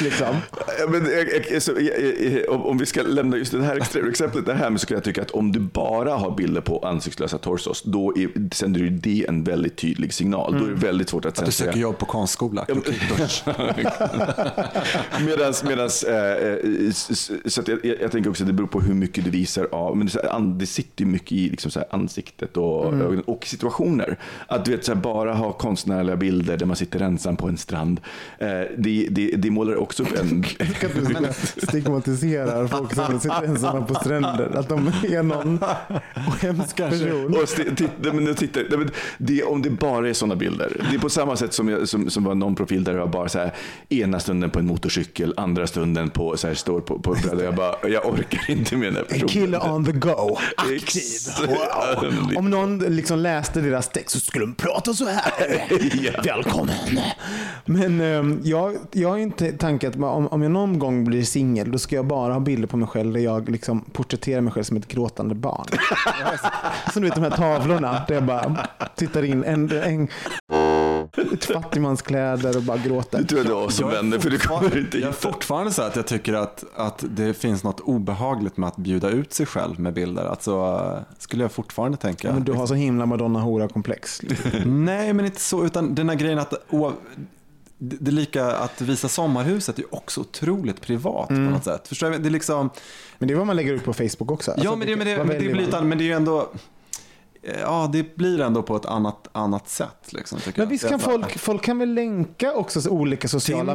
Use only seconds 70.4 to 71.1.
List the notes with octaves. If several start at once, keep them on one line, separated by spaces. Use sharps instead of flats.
D#2